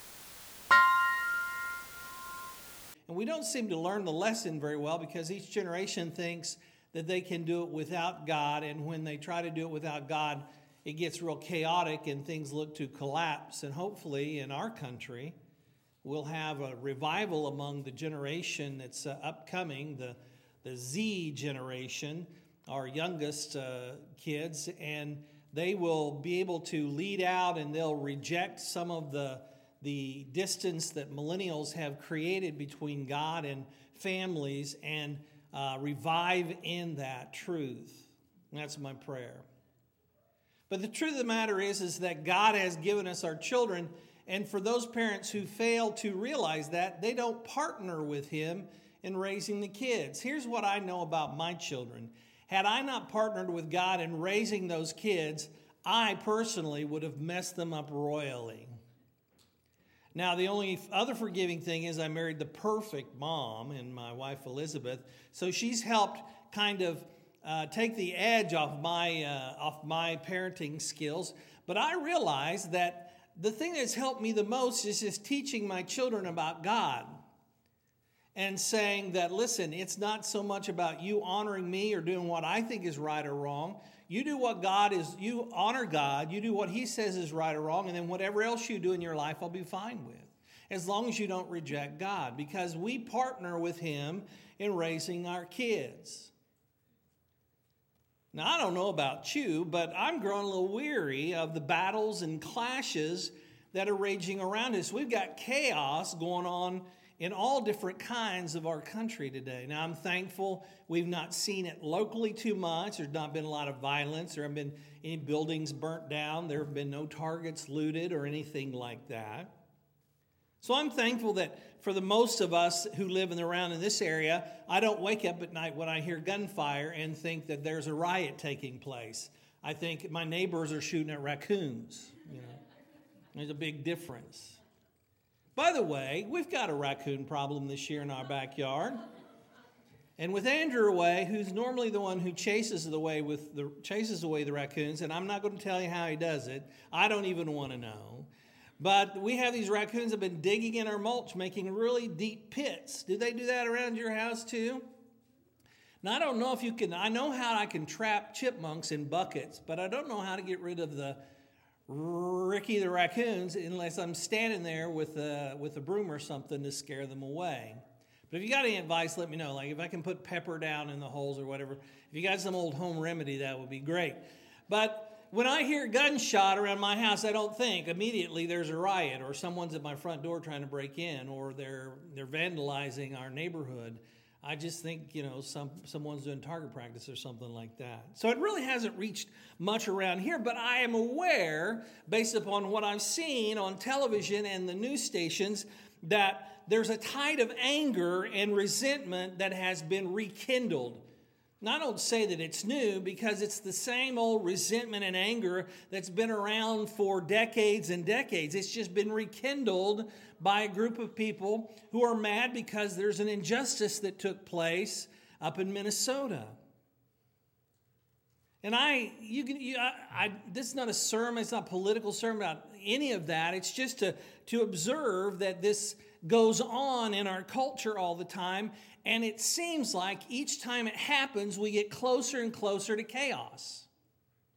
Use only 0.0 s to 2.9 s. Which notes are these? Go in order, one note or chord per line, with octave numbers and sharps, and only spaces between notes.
C6 F6 A#6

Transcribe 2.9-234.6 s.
And we don't seem to learn the lesson very well because each generation thinks that they can do it without God. And when they try to do it without God, it gets real chaotic and things look to collapse. And hopefully, in our country, we'll have a revival among the generation that's uh, upcoming, the, the Z generation, our youngest uh, kids, and they will be able to lead out and they'll reject some of the, the distance that millennials have created between God and families and uh, revive in that truth. That's my prayer. But the truth of the matter is, is that God has given us our children and for those parents who fail to realize that, they don't partner with him in raising the kids. Here's what I know about my children. Had I not partnered with God in raising those kids, I personally would have messed them up royally. Now, the only other forgiving thing is I married the perfect mom and my wife Elizabeth, so she's helped kind of uh, take the edge off my uh, off my parenting skills. But I realize that the thing that's helped me the most is just teaching my children about God and saying that, listen, it's not so much about you honoring me or doing what I think is right or wrong. You do what God is, you honor God, you do what He says is right or wrong, and then whatever else you do in your life, I'll be fine with. As long as you don't reject God, because we partner with Him in raising our kids. Now, I don't know about you, but I'm growing a little weary of the battles and clashes that are raging around us. We've got chaos going on in all different kinds of our country today. Now, I'm thankful we've not seen it locally too much. There's not been a lot of violence. There haven't been any buildings burnt down. There have been no targets looted or anything like that. So I'm thankful that for the most of us who live around in this area, I don't wake up at night when I hear gunfire and think that there's a riot taking place. I think my neighbors are shooting at raccoons. You know, there's a big difference. By the way, we've got a raccoon problem this year in our backyard. And with Andrew away, who's normally the one who chases the way with the chases away the raccoons, and I'm not going to tell you how he does it. I don't even want to know. But we have these raccoons have been digging in our mulch, making really deep pits. Do they do that around your house too? Now I don't know if you can. I know how I can trap chipmunks in buckets, but I don't know how to get rid of the Ricky the raccoons unless I'm standing there with a, with a broom or something to scare them away. But if you got any advice, let me know. Like if I can put pepper down in the holes or whatever. If you got some old home remedy, that would be great. But when I hear gunshot around my house, I don't think immediately there's a riot or someone's at my front door trying to break in or they're they're vandalizing our neighborhood. I just think, you know, some, someone's doing target practice or something like that. So it really hasn't reached much around here, but I am aware, based upon what I've seen on television and the news stations, that there's a tide of anger and resentment that has been rekindled now, I don't say that it's new because it's the same old resentment and anger that's been around for decades and decades. It's just been rekindled by a group of people who are mad because there's an injustice that took place up in Minnesota. And I, you can, you, I, I, this is not a sermon, it's not a political sermon about any of that. It's just to, to observe that this goes on in our culture all the time. And it seems like each time it happens, we get closer and closer to chaos.